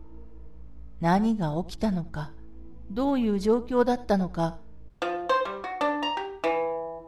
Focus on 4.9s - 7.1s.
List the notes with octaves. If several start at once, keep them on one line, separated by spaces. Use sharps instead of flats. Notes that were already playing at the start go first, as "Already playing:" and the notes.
F3
C5
G3
F#4
D4
A#5
G4
E3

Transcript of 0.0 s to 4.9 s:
何が起きたのか、どういう状況だったのか、